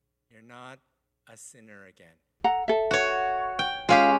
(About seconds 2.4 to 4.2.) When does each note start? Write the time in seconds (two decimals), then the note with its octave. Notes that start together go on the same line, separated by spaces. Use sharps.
2.44 A4 F#5 A#5
2.68 A4 E5
2.91 F#4 C#5
3.59 G5
3.89 G#3 C#4 F4 G4 F5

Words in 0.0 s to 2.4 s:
You're not a sinner again.